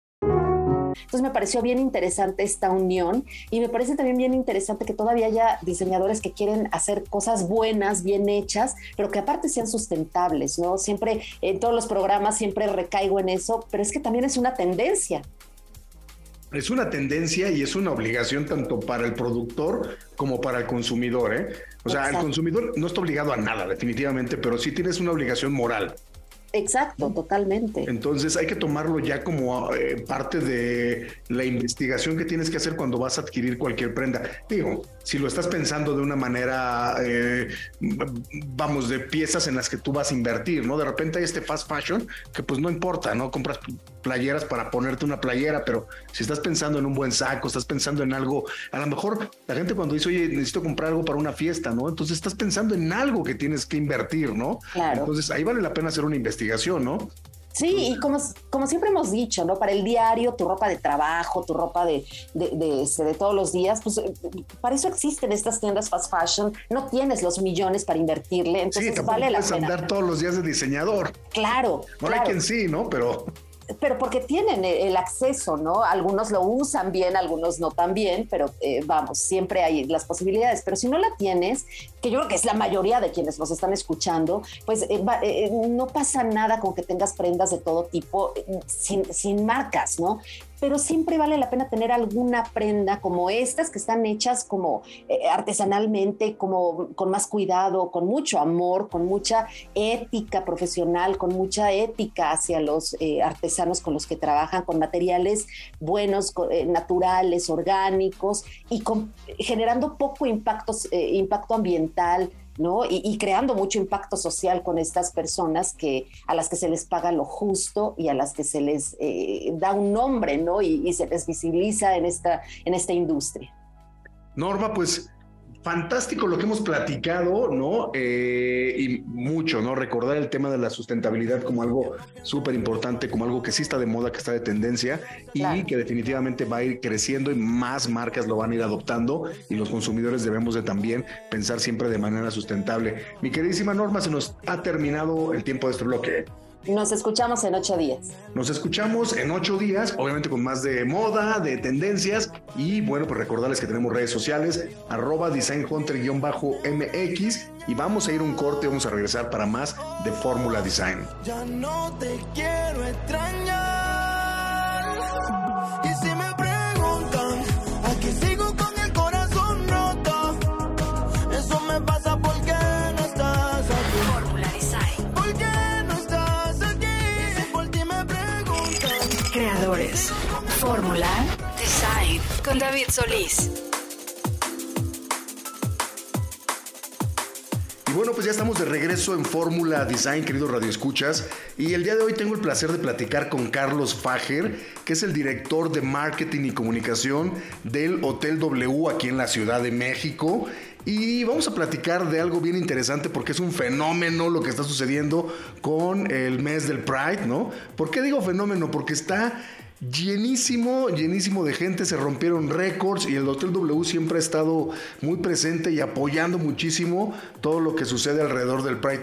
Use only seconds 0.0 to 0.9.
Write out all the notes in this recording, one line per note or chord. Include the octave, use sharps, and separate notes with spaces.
D#2 G#4
F#4
F4
F#4
C#3 F#3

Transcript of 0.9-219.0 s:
Entonces me pareció bien interesante esta unión y me parece también bien interesante que todavía haya diseñadores que quieren hacer cosas buenas, bien hechas, pero que aparte sean sustentables, ¿no? Siempre en todos los programas siempre recaigo en eso, pero es que también es una tendencia. Es una tendencia y es una obligación tanto para el productor como para el consumidor, ¿eh? O sea, el consumidor no está obligado a nada, definitivamente, pero sí tienes una obligación moral. Exacto, totalmente. Entonces hay que tomarlo ya como eh, parte de la investigación que tienes que hacer cuando vas a adquirir cualquier prenda. Digo, si lo estás pensando de una manera, eh, vamos, de piezas en las que tú vas a invertir, ¿no? De repente hay este fast fashion que pues no importa, ¿no? Compras playeras para ponerte una playera, pero si estás pensando en un buen saco, estás pensando en algo, a lo mejor la gente cuando dice, oye, necesito comprar algo para una fiesta, ¿no? Entonces estás pensando en algo que tienes que invertir, ¿no? Claro. Entonces ahí vale la pena hacer una investigación, ¿no? Sí, y como, como siempre hemos dicho, ¿no? Para el diario, tu ropa de trabajo, tu ropa de, de, de, este, de, todos los días, pues para eso existen estas tiendas fast fashion. No tienes los millones para invertirle, entonces sí, vale la pena. andar todos los días de diseñador. Claro. No hay quien sí, ¿no? Pero pero porque tienen el acceso, ¿no? Algunos lo usan bien, algunos no tan bien, pero eh, vamos, siempre hay las posibilidades. Pero si no la tienes, que yo creo que es la mayoría de quienes nos están escuchando, pues eh, eh, no pasa nada con que tengas prendas de todo tipo sin, sin marcas, ¿no? Pero siempre vale la pena tener alguna prenda como estas que están hechas como eh, artesanalmente, como con más cuidado, con mucho amor, con mucha ética profesional, con mucha ética hacia los eh, artesanos con los que trabajan, con materiales buenos, eh, naturales, orgánicos y generando poco impacto, impacto ambiental ¿no? Y, creando mucho impacto social con estas personas que, a las que se les paga lo justo y a las que se les eh, da un nombre, ¿no? Y, y, se les visibiliza en esta, en esta industria. Norma, pues fantástico lo que hemos platicado, ¿no? Eh, y mucho, ¿no? Recordar el tema de la sustentabilidad como algo súper importante, como algo que sí está de moda, que está de tendencia y que definitivamente va a ir creciendo y más marcas lo van a ir adoptando y los consumidores debemos de también pensar siempre de manera sustentable. Mi queridísima Norma, se nos ha terminado el tiempo de este bloque. Nos escuchamos en ocho días. Nos escuchamos en ocho días, obviamente con más de moda, de tendencias y bueno, pues recordarles que tenemos redes sociales, arroba designhunter-mx y vamos a ir un corte, vamos a regresar para más de Fórmula Design. Ya no te quiero extrañar. Fórmula Design con David Solís. Y bueno, pues ya estamos de regreso en Fórmula Design, queridos radioescuchas. Y el día de hoy tengo el placer de platicar con Carlos Fager, que es el director de marketing y comunicación del Hotel W aquí en la Ciudad de México. Y vamos a platicar de algo bien interesante porque es un fenómeno lo que está sucediendo con el mes del Pride, ¿no? ¿Por qué digo fenómeno? Porque está llenísimo, llenísimo de gente, se rompieron récords y el Hotel W siempre ha estado muy presente y apoyando muchísimo todo lo que sucede alrededor del Pride.